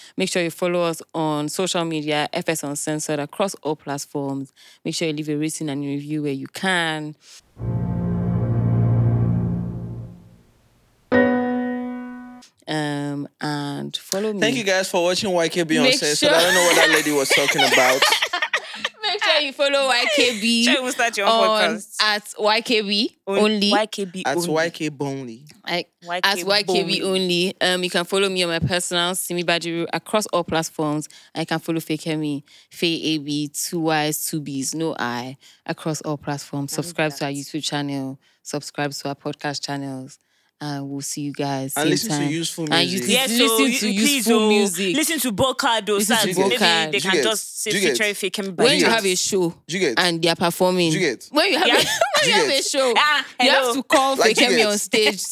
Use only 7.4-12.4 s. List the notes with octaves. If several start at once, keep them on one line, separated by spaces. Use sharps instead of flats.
F1 A#1 G#2 F3
B3 C#5 A#6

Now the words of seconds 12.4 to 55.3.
Um and follow me. Thank you guys for watching YK Make Beyonce. So I don't know what that lady was talking about. Make sure you follow YKB Sure, we'll start your own on podcast. at YKB only. YKB At only. YK Bonley. I, YK as YKB Boney. only. Um, you can follow me on my personal Simi Bajiru across all platforms. I can follow Feyikemi, Faye AB, two Y's, two B's, no I, across all platforms. Subscribe to our. YouTube channel. Subscribe to our podcast channels. And we'll see you guys. And same listen to time. useful And music. you Yeah, listen so to you- please, useful oh, music. Listen to Bocado. Listen so to maybe Bocard. they can just say do you get- feature Fake when you you have a show Do you get? and they're performing, Do you get? when you have, Yeah. a, when you you have a show, Ah, you have to call Like you Feyikemi on stage